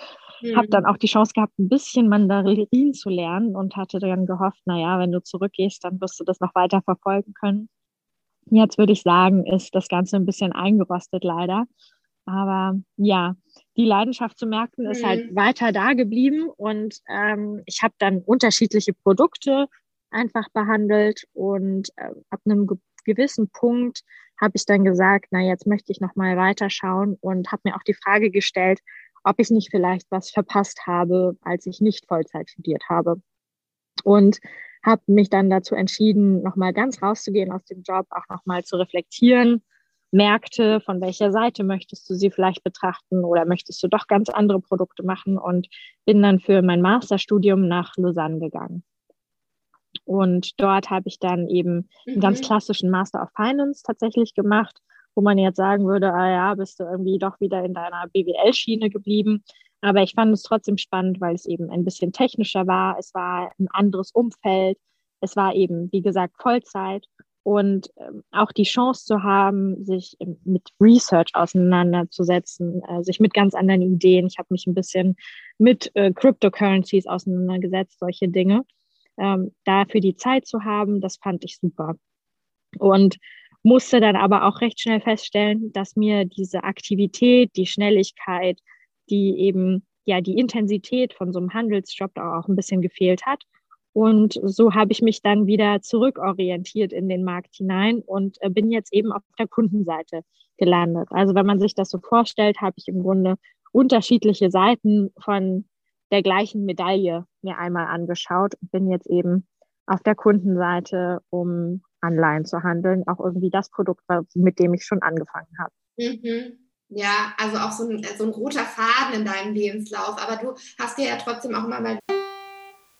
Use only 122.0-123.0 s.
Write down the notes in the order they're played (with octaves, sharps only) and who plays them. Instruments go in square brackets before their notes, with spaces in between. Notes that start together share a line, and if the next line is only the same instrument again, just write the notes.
[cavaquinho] G4